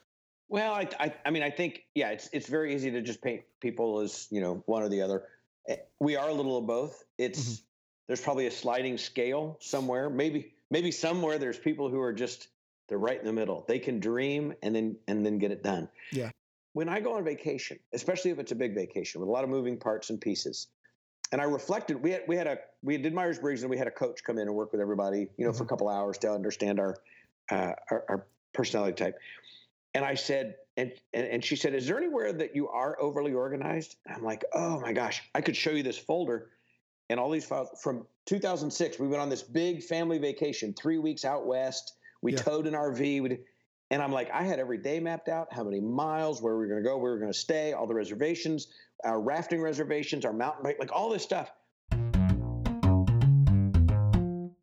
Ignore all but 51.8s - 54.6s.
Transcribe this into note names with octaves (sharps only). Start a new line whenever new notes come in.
A#2
F#2
A#1
A#3
F#2
A#2
C#3
G2
E2
G#2
F3